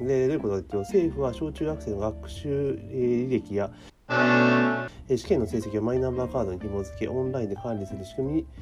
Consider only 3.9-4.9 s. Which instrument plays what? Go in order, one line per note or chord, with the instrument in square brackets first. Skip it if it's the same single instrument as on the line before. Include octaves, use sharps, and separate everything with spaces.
[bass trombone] B2 [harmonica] A3 C#4 D4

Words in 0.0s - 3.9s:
でどういうことかというと政府は小中学生の学習履歴や